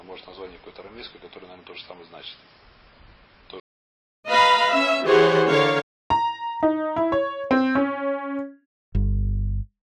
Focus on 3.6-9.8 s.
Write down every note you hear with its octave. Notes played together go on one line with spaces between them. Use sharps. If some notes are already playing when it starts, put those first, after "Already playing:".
B4 D#5 F5 A#5 B5
C#4 E5
E3 G4 G#4 C5 C#5 F#5
D3 A#4 C#5 F5
A#5
D#4
E4
C#5
C4
C#4
G1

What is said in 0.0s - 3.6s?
может, название какое-то арамейское, которое, наверное, то же самое значит. То